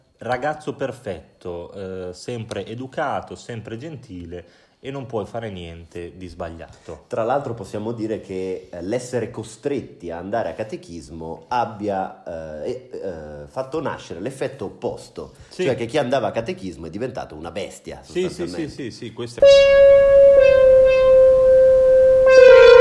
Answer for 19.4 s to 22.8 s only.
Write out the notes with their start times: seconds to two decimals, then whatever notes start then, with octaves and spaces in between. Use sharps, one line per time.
19.42 C#5
20.37 C5
20.84 C5
22.26 C5
22.37 B4
22.49 A#4
22.60 B4